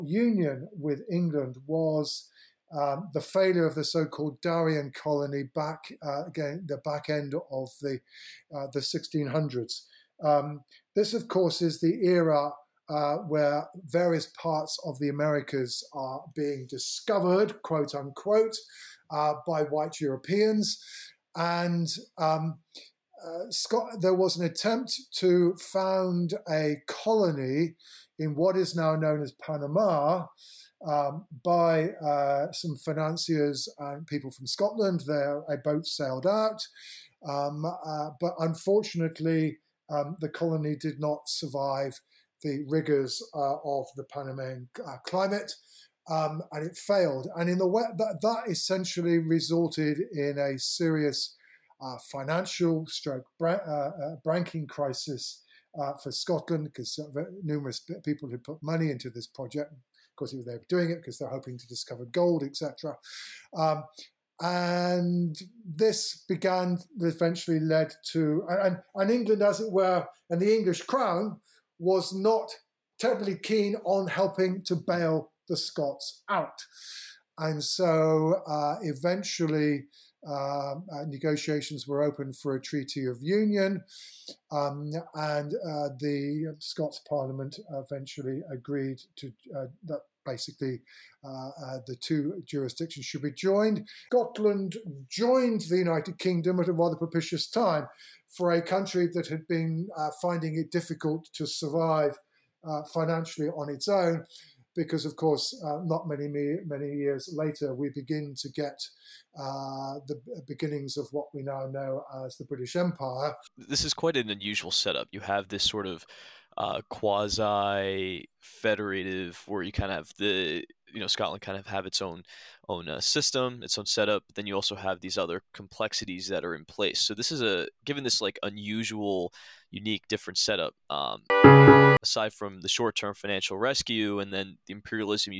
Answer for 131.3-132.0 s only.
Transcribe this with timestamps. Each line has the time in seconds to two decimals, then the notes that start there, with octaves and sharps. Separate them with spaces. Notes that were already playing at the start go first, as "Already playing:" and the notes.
Already playing: D4 G4 B4
131.44 C#3
131.68 C#3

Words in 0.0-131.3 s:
union with England was um, the failure of the so-called Darien colony back uh, again the back end of the uh, the 1600s. Um, this, of course, is the era uh, where various parts of the Americas are being discovered, quote unquote, uh, by white Europeans, and um, uh, Scott, there was an attempt to found a colony in what is now known as Panama um, by uh, some financiers and people from Scotland. There, a boat sailed out, um, uh, but unfortunately, um, the colony did not survive the rigors uh, of the Panamanian uh, climate. Um, and it failed, and in the way that, that essentially resulted in a serious uh, financial stroke bra- banking crisis uh, for Scotland because numerous people had put money into this project. Of course, they were doing it because they're hoping to discover gold, etc. Um, and this began, eventually led to, and, and England, as it were, and the English crown was not terribly keen on helping to bail the Scots out. And so uh, eventually, um, uh, negotiations were opened for a treaty of union, um, and uh, the Scots Parliament eventually agreed to uh, that basically uh, the two jurisdictions should be joined. Scotland joined the United Kingdom at a rather propitious time for a country that had been finding it difficult to survive financially on its own because, of course, uh, not many many years later, we begin to get uh, the beginnings of what we now know as the British Empire. This is quite an unusual setup. You have this sort of uh, quasi federative, where you kind of have the you know Scotland kind of have its own own uh, system, its own setup. But then you also have these other complexities that are in place. So this is a given this like unusual, unique, different setup. Um,